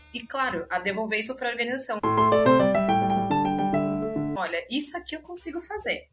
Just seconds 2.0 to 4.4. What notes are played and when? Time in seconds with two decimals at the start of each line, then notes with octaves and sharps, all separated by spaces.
2.03 A2 C6
2.17 A3 C6
2.32 A3 D5
2.45 C3 C5
2.59 G3 D5
2.75 G3 E5
2.88 A2 G5
3.02 G3
3.10 G5
3.17 G3
3.30 D3 A5
3.44 G3 G5
3.58 G3 G5
3.73 D3 E5
3.87 A3
4.02 A3
4.16 D3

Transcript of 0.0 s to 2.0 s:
E claro, a devolver isso para a organização.